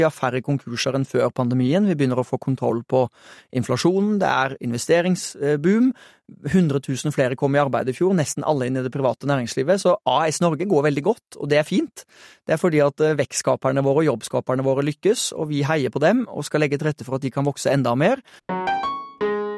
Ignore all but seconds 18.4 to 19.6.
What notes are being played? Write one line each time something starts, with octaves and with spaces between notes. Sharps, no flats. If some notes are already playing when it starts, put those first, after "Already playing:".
F#3
G5
C#6
G#3